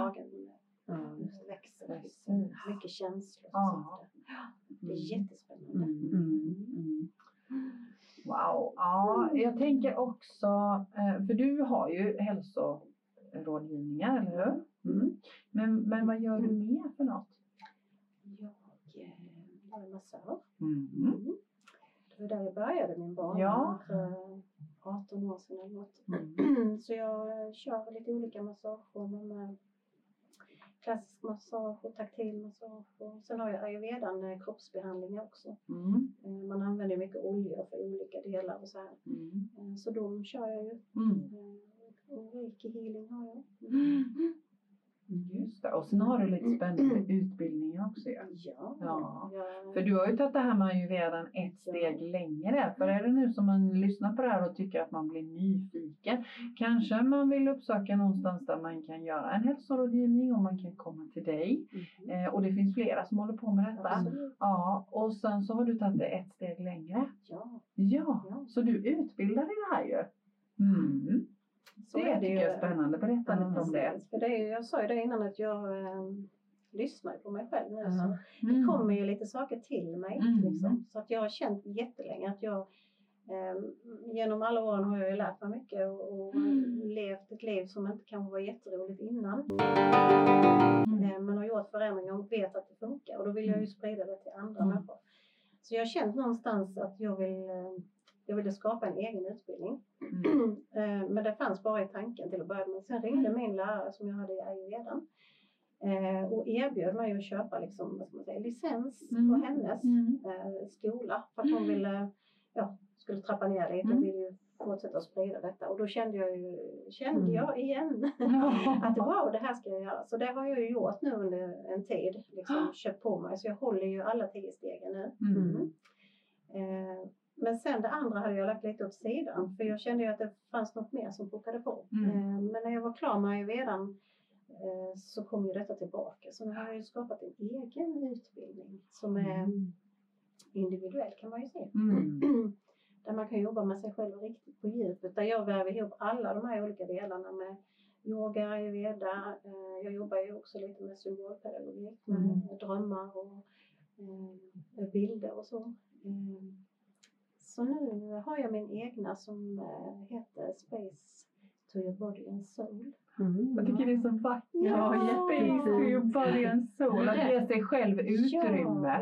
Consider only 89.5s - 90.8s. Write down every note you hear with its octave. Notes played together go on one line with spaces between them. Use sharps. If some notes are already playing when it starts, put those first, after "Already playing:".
Already playing: G2
D3 A#3
G3 A#3
D3 B3
G3 A#3
G3 B3
A#2 B3
A#2 A#3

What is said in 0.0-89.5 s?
magen eh, växer. Liksom. Mycket känslor. Ja. Det är jättespännande. Mm. Mm. Mm. Wow. Ja, jag tänker också, eh, för du har ju hälsorådgivningar, eller hur? Mm. Men, men vad gör du mer för något? Jag eh, jag är massör. Mm. Det var där jag började min bana Ja. för 18 år sedan. Mm. Så jag eh, kör lite olika massageformer med klassisk massage och taktil massage. Och sen har jag ayurvedan eh, kroppsbehandlingar också. Mm. Eh, Man använder mycket oljor för olika delar och så här. Mm. Eh, Så de kör jag ju. Mm. Och reiki healing har jag. Just det. Och sen har du lite spännande utbildningar också ju. Ja. Ja. jag- För du har ju tagit det här med ayurvedan ett steg längre. För är det nu som man lyssnar på det här och tycker att man blir nyfiken. Kanske man vill uppsöka någonstans där man kan göra en hälsorådgivning och man kan komma till dig. Mhm. Eh, och det finns flera som håller på med detta. Absolut. Ja, och sen så har du tagit det ett steg längre. Ja. Ja, Ja. så du utbildar i det här ju. Mm. Så det det tycker jag är spännande. Berätta lite om det. För det är, jag sa ju det innan att jag eh, lyssnar på mig själv nu. Så Ja. det kommer ju lite saker till mig. Mm. Liksom. Så att jag har känt jättelänge att jag Eh, genom alla åren har jag ju lärt mig mycket och, och Mm. levt ett liv som inte kanske var jätteroligt innan.